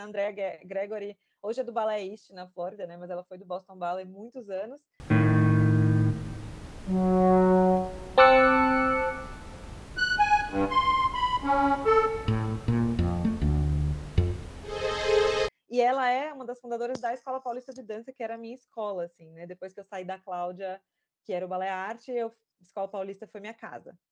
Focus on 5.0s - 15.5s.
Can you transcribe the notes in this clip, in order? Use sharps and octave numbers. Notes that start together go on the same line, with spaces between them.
A2 D#3
F#3
C4 A5 D6 E6 F#6 C#7
F#6
G#5
G2
C6
B5
C#4
A4
A2
A#2
F2
A3
D2
F2
G#4 A4 C5 D#5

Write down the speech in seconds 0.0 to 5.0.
A Andrea Gregory, hoje é do Ballet East na Flórida, né? Mas ela foi do Boston Ballet muitos anos.